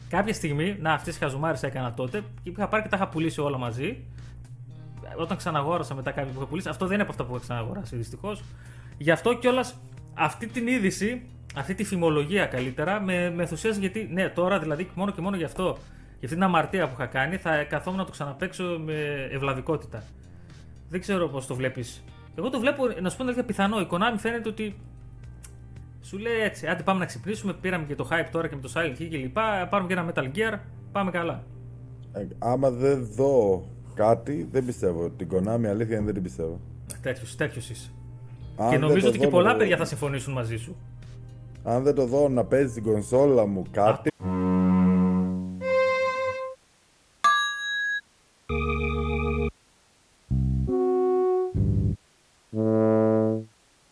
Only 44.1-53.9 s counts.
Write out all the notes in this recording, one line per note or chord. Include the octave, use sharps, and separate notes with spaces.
F#2
C5
D6 G#6
D2 A#3 G#4 D6 D#6
C2
C4 F#4
A1 D2 G2
A2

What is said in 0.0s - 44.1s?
Κάποια στιγμή, να αυτές τι χαζουμάρε έκανα τότε και είχα πάρει και τα είχα πουλήσει όλα μαζί όταν ξαναγόρασα μετά κάποια που είχα πουλήσει, αυτό δεν είναι από αυτά που είχα ξαναγοράσει δυστυχώς. Γι' αυτό κιόλας αυτή την είδηση, αυτή τη φημολογία καλύτερα, με, με ενθουσιάζει γιατί ναι, τώρα δηλαδή μόνο και μόνο γι' αυτό, για αυτή την αμαρτία που είχα κάνει, θα καθόμουν να το ξαναπέξω με ευλαβικότητα. Δεν ξέρω πώς το βλέπεις. Εγώ το βλέπω, να σου πω την αλήθεια, πιθανό. Η Konami φαίνεται ότι σου λέει έτσι, άντε πάμε να ξυπνήσουμε, πήραμε και το hype τώρα και με το Silent Hill και λοιπά, πάρουμε και ένα Metal Gear, πάμε καλά. Ε, άμα δεν δω κάτι, δεν πιστεύω. Την Konami αλήθεια είναι δεν την πιστεύω. Τέτοιος, τέτοιος είσαι. Αν και δεν νομίζω το ότι και δω, πολλά να- παιδιά θα συμφωνήσουν μαζί σου. Αν δεν το δω να παίζει στην κονσόλα μου Α, κάτι.